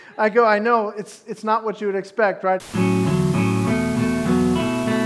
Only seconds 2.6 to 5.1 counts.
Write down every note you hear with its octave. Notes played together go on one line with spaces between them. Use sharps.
A2 F#3 C#4
E2 D3 F#3
A2 F#3 C#4
E2 B2 A3
E2 B2 A3
E2 B2 F#3 B3
B2 A3 E4
B2 A3 E4